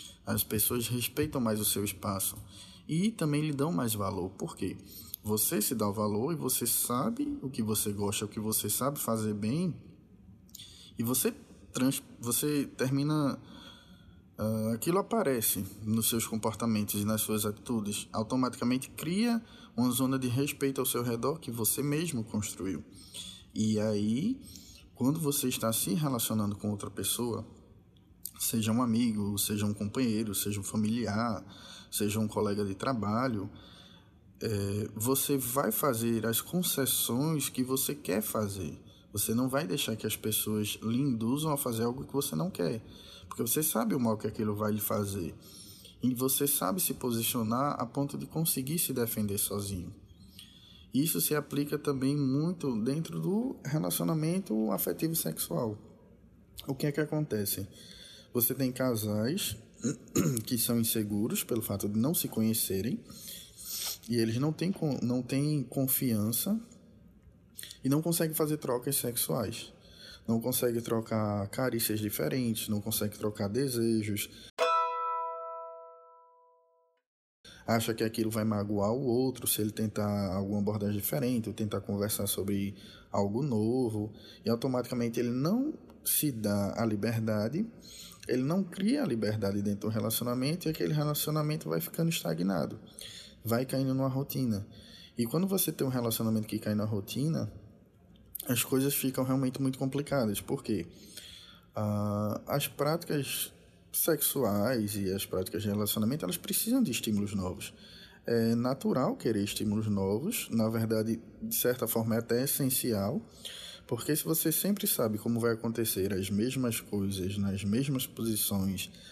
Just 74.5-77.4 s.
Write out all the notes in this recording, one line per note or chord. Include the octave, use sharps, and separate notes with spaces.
B4 E5 E6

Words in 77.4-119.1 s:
acha que aquilo vai magoar o outro se ele tentar alguma abordagem diferente ou tentar conversar sobre algo novo e automaticamente ele não se dá a liberdade ele não cria a liberdade dentro do relacionamento e aquele relacionamento vai ficando estagnado, vai caindo numa rotina. E quando você tem um relacionamento que cai na rotina, as coisas ficam realmente muito complicadas, porque uh, as práticas sexuais e as práticas de relacionamento elas precisam de estímulos novos. É natural querer estímulos novos, na verdade, de certa forma é até essencial, porque se você sempre sabe como vai acontecer as mesmas coisas, nas mesmas posições,